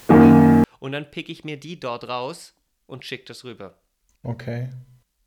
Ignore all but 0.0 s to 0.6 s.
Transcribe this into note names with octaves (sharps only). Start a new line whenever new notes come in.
F#2 D#3 A#3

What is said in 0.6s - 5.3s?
Und dann picke ich mir die dort raus und schicke das rüber. Okay.